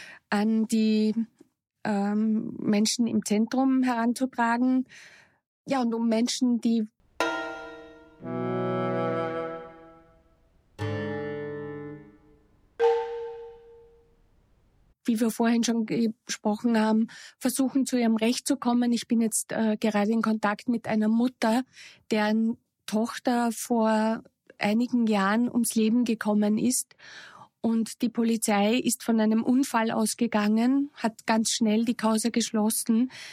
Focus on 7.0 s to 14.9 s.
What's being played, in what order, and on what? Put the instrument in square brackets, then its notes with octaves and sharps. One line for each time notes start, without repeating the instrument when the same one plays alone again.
[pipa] D#3 E4 A#4
[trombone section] B2 F#3 [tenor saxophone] E3
[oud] G#2 D3
[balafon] A#4 G5 A5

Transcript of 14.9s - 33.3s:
wie wir vorhin schon gesprochen haben, versuchen zu ihrem Recht zu kommen. Ich bin jetzt äh, gerade in Kontakt mit einer Mutter, deren Tochter vor einigen Jahren ums Leben gekommen ist. Und die Polizei ist von einem Unfall ausgegangen, hat ganz schnell die Causa geschlossen,